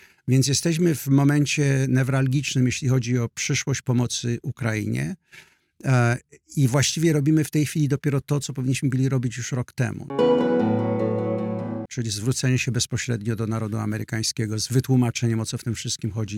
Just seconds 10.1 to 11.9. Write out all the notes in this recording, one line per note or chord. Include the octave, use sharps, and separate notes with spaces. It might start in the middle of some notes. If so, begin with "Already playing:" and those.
Already playing: C#3
E2 B4
F#3 B4
A2
F#3
A2
F#3
A2
E2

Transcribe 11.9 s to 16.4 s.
czyli zwrócenie się bezpośrednio do narodu amerykańskiego z wytłumaczeniem, o co w tym wszystkim chodzi